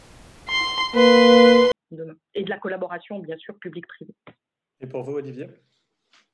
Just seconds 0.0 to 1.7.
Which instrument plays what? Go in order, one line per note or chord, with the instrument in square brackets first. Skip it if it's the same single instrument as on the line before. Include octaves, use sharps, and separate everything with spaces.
[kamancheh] C6
[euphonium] A#3 [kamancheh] B4 C6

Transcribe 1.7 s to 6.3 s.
demain. Et de la collaboration, bien sûr, public-privé. Et pour vous, Olivier?